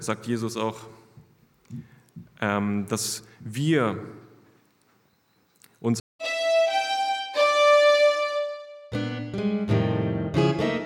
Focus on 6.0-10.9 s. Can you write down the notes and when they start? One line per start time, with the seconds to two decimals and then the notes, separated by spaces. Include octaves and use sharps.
6.23 E5
6.70 G5
7.36 D5
8.92 A#2 B3 D4
9.34 G3 G#3
9.68 F2 A2 C3 D#3 G3
10.34 C#3 F3 E4 G#4
10.59 A3 A#3 D#4 E5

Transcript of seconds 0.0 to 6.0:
sagt Jesus auch, ähm, dass wir uns